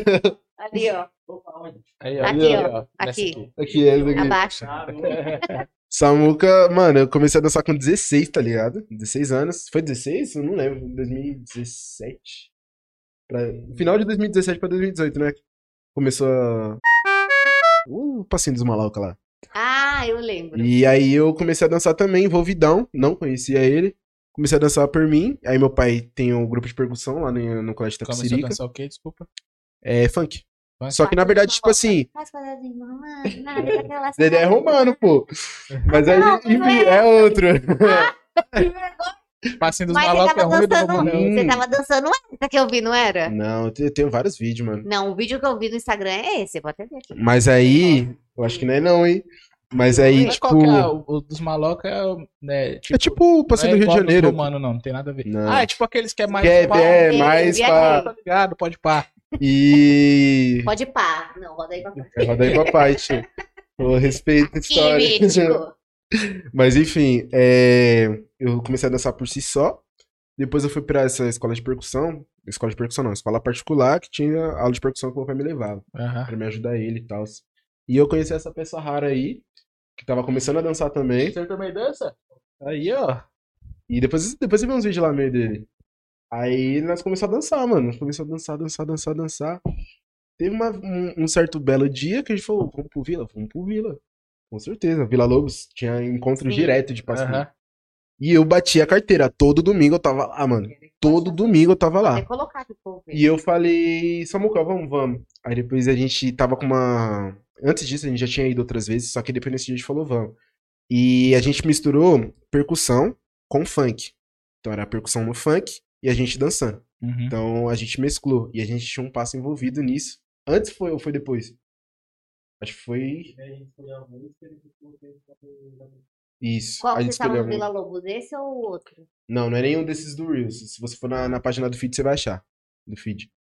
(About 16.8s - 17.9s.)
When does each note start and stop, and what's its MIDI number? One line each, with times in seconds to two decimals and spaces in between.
16.85 16.98 82
17.06 17.23 67
17.29 17.44 73
17.45 17.62 73
17.62 17.78 76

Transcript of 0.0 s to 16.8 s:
ali, ó. Aí, ó. Aqui, ó. Aqui. Aqui, é, aqui. Abaixo. Samuca, mano, eu comecei a dançar com 16, tá ligado? 16 anos. Foi 16? Eu não lembro. 2017. Pra... Final de 2017 pra 2018, né? Começou a...